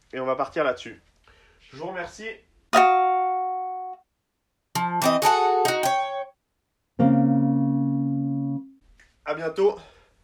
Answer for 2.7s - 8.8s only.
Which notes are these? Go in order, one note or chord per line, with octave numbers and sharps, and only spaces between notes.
F#4 D#5 F5 D#6
F3
E3 C4 D#5
F#4 G#4 A4 F#5
D#4 F#4
C#5 G5
C#3 A#3 C4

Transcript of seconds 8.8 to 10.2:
À bientôt.